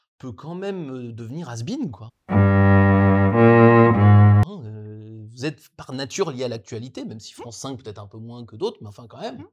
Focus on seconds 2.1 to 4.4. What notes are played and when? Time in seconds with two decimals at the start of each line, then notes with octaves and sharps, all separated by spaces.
2.30 G2
3.35 A#2
3.95 G#2